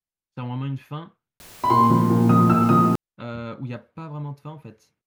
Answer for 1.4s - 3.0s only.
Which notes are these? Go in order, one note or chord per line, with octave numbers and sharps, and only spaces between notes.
B5
A#2 C6
F3
A#2
F3 D#6
A#2 E6
F3 D#6